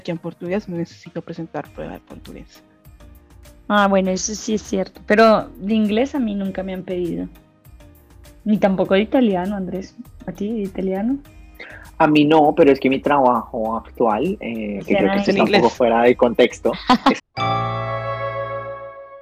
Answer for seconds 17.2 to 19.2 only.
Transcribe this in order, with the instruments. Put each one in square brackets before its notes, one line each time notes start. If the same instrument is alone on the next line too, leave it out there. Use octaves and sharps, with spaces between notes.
[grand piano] A#1 [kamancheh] C#5 [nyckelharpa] E5 [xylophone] G5 D6